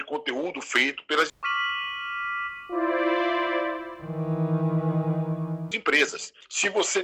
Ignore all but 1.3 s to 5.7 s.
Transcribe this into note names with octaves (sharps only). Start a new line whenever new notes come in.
C#6 D6 F6 B6 D#7 F#7
E4 F4 C5 D5
D#3 E3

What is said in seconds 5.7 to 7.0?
empresas. Se você